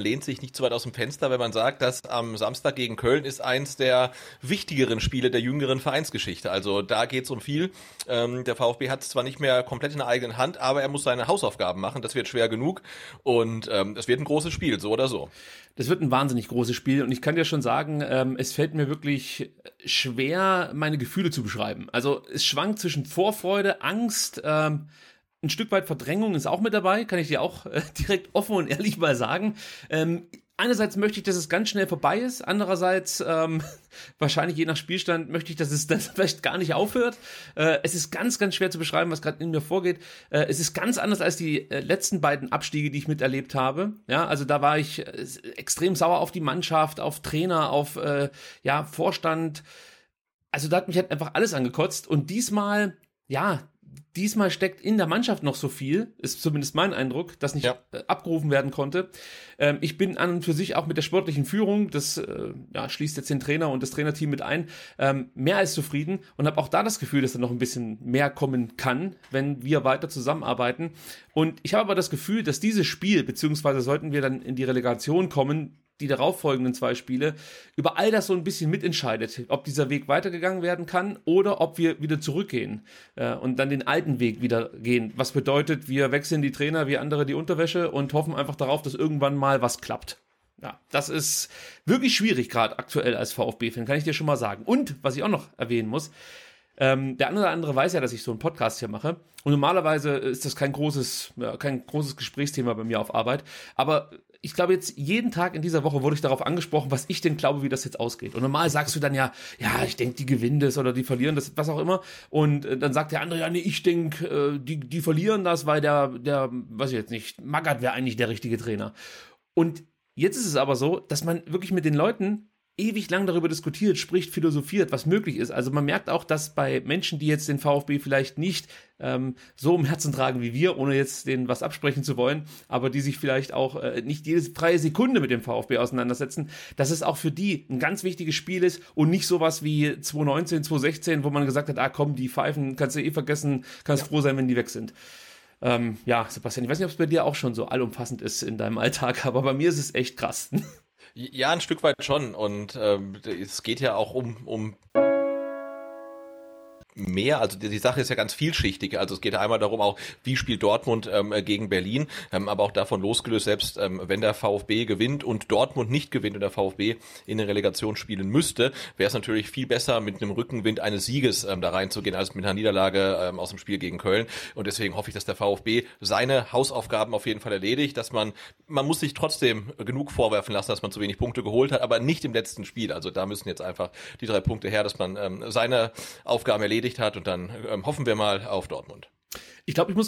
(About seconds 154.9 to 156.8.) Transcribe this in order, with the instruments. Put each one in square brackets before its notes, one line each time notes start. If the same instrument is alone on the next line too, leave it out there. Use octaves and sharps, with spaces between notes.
[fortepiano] C#4 E4 C#5